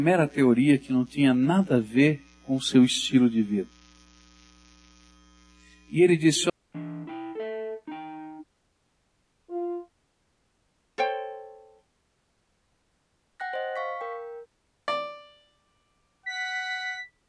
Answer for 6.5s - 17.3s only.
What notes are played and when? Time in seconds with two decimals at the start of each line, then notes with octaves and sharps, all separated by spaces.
6.74 E3 D4
7.07 E4 G5
7.35 A4 E5
7.87 D#4 G5
9.50 F4
10.98 A4 C5 C#5 G5
13.40 F#5 G5 F#6 A#6
13.53 C5 D#5
13.76 F5 C#6 B6
14.01 A#4 G5
14.88 D5
16.26 F#5 B6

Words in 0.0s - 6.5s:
mera teoria que não tinha nada a ver com o seu estilo de vida. E ele disse,